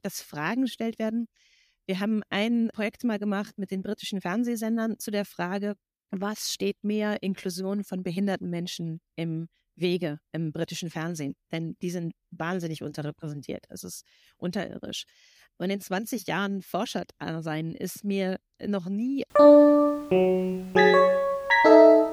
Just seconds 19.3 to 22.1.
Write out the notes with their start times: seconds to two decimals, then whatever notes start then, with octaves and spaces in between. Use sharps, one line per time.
19.35 D4 D5
20.11 F#3
20.75 F#3 G#4 G#6 A6 B6
20.94 C#5
21.50 A#5 G#6 B6
21.64 D#4 A4 E5